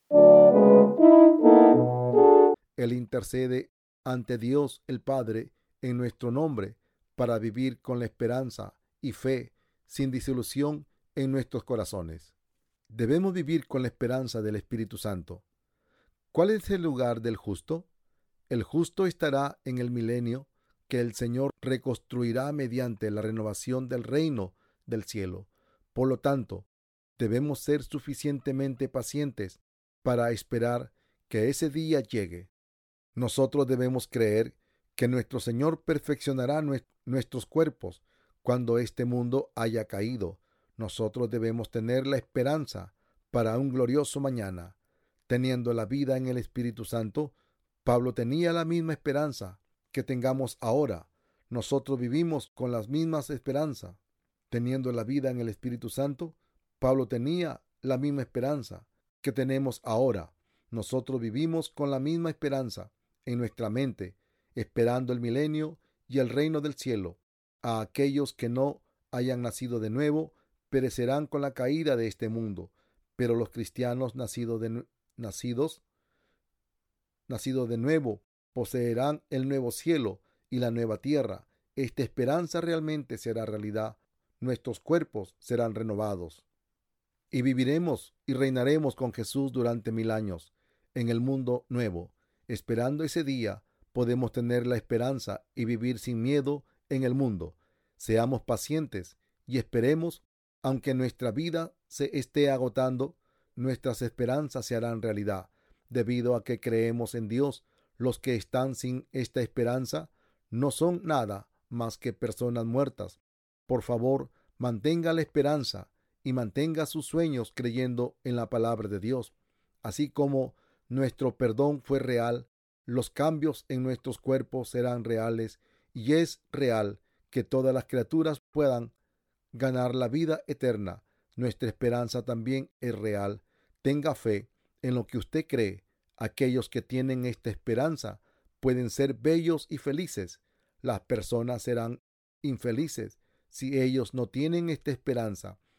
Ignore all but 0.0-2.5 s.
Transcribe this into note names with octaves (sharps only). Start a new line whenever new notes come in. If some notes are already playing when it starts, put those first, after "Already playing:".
D2 F#3 D4 D5
D2 C#3 G#3 B3 B4
D#4 E4
A#3 B3 D#4 E4 A4
B2
D4 F#4 G#4 A4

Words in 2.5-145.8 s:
Él intercede ante Dios el Padre en nuestro nombre para vivir con la esperanza y fe sin disolución en nuestros corazones. Debemos vivir con la esperanza del Espíritu Santo. ¿Cuál es el lugar del justo? El justo estará en el milenio que el Señor reconstruirá mediante la renovación del reino del cielo. Por lo tanto, debemos ser suficientemente pacientes para esperar que ese día llegue. Nosotros debemos creer que nuestro Señor perfeccionará nuestros cuerpos cuando este mundo haya caído. Nosotros debemos tener la esperanza para un glorioso mañana. Teniendo la vida en el Espíritu Santo, Pablo tenía la misma esperanza que tengamos ahora. Nosotros vivimos con las mismas esperanzas. Teniendo la vida en el Espíritu Santo, Pablo tenía la misma esperanza que tenemos ahora. Nosotros vivimos con la misma esperanza en nuestra mente, esperando el milenio y el reino del cielo a aquellos que no hayan nacido de nuevo, perecerán con la caída de este mundo, pero los cristianos nacidos de, nacidos, nacidos de nuevo poseerán el nuevo cielo y la nueva tierra. Esta esperanza realmente será realidad. Nuestros cuerpos serán renovados. Y viviremos y reinaremos con Jesús durante mil años en el mundo nuevo. Esperando ese día, podemos tener la esperanza y vivir sin miedo en el mundo. Seamos pacientes y esperemos, aunque nuestra vida se esté agotando, nuestras esperanzas se harán realidad, debido a que creemos en Dios. Los que están sin esta esperanza no son nada más que personas muertas. Por favor, mantenga la esperanza y mantenga sus sueños creyendo en la palabra de Dios. Así como nuestro perdón fue real, los cambios en nuestros cuerpos serán reales y es real que todas las criaturas puedan ganar la vida eterna. Nuestra esperanza también es real. Tenga fe en lo que usted cree. Aquellos que tienen esta esperanza pueden ser bellos y felices. Las personas serán infelices si ellos no tienen esta esperanza.